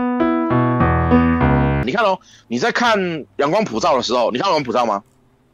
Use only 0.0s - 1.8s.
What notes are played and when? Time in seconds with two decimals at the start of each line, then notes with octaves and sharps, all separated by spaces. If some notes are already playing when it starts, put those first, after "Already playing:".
Already playing: B3
0.20 E4
0.50 B2
0.80 E2
1.11 B3
1.40 C#2